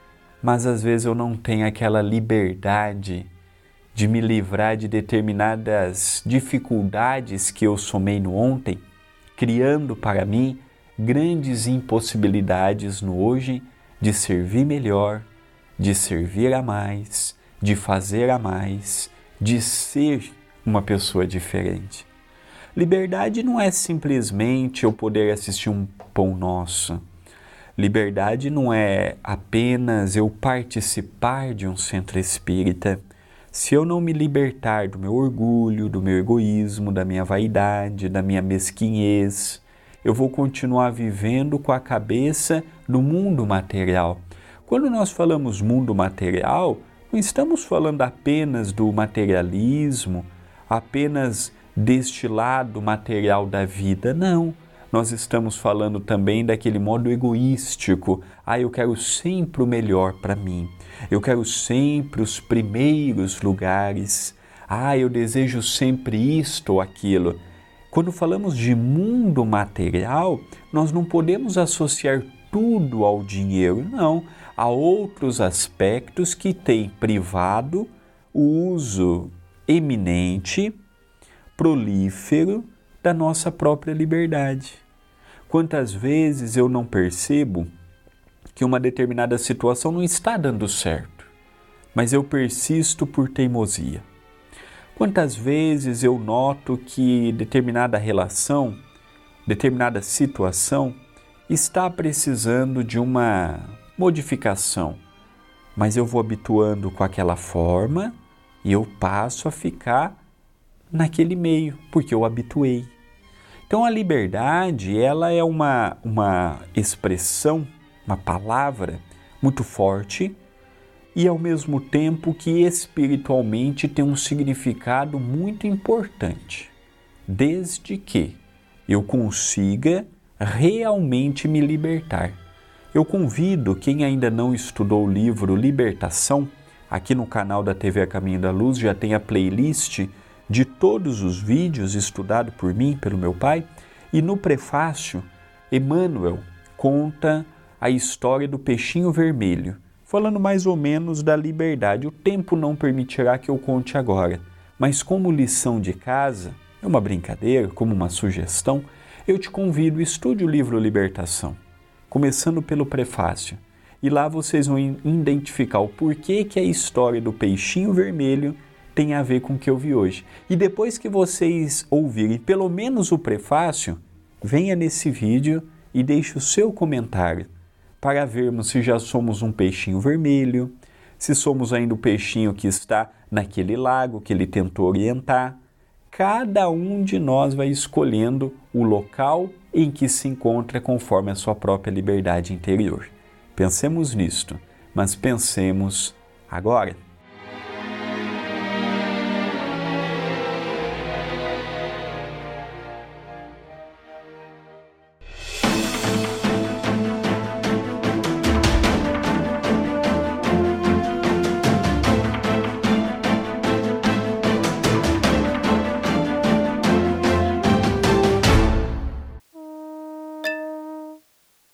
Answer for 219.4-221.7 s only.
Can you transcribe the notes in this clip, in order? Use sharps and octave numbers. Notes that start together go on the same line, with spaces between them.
D#4
D#5 A6 E7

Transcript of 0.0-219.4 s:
mas às vezes eu não tenho aquela liberdade de me livrar de determinadas dificuldades que eu somei no ontem, criando para mim grandes impossibilidades no hoje de servir melhor, de servir a mais, de fazer a mais, de ser uma pessoa diferente. Liberdade não é simplesmente eu poder assistir um pão nosso. Liberdade não é apenas eu participar de um centro espírita. Se eu não me libertar do meu orgulho, do meu egoísmo, da minha vaidade, da minha mesquinhez, eu vou continuar vivendo com a cabeça no mundo material. Quando nós falamos mundo material, não estamos falando apenas do materialismo, apenas deste lado material da vida, não nós estamos falando também daquele modo egoístico. Ah, eu quero sempre o melhor para mim. Eu quero sempre os primeiros lugares. Ah, eu desejo sempre isto ou aquilo. Quando falamos de mundo material, nós não podemos associar tudo ao dinheiro, não. Há outros aspectos que têm privado uso eminente, prolífero da nossa própria liberdade. Quantas vezes eu não percebo que uma determinada situação não está dando certo, mas eu persisto por teimosia? Quantas vezes eu noto que determinada relação, determinada situação está precisando de uma modificação, mas eu vou habituando com aquela forma e eu passo a ficar naquele meio, porque eu habituei. Então a liberdade, ela é uma, uma expressão, uma palavra muito forte e ao mesmo tempo que espiritualmente tem um significado muito importante, desde que eu consiga realmente me libertar. Eu convido quem ainda não estudou o livro Libertação, aqui no canal da TV A Caminho da Luz já tem a playlist de todos os vídeos estudados por mim, pelo meu pai, e no prefácio, Emmanuel conta a história do peixinho vermelho, falando mais ou menos da liberdade. O tempo não permitirá que eu conte agora, mas como lição de casa, é uma brincadeira, como uma sugestão, eu te convido, estude o livro Libertação, começando pelo prefácio. E lá vocês vão identificar o porquê que a história do peixinho vermelho tem a ver com o que eu vi hoje. E depois que vocês ouvirem pelo menos o prefácio, venha nesse vídeo e deixe o seu comentário para vermos se já somos um peixinho vermelho, se somos ainda o peixinho que está naquele lago que ele tentou orientar. Cada um de nós vai escolhendo o local em que se encontra conforme a sua própria liberdade interior. Pensemos nisto, mas pensemos agora.